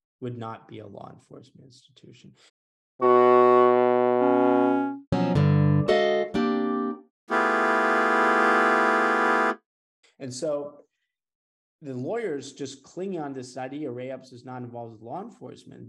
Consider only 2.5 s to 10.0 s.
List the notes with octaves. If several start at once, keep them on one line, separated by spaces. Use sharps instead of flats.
B2 F#4
C#4
B2 F3 F#3 C4 C#4
G2 D3
G#3 F#4 A4 D#5 F5
A#3 C4 D4 G4
A3 B3 E4 F4 G4 G#4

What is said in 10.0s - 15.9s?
And so the lawyers just cling on this idea ray epps is not involved with law enforcement.